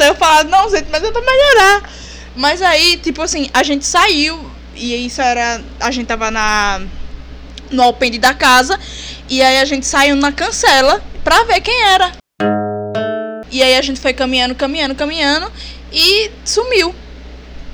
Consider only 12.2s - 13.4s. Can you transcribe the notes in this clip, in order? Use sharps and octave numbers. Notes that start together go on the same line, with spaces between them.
G#2
A3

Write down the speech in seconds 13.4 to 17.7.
E aí a gente foi caminhando, caminhando, caminhando. E sumiu.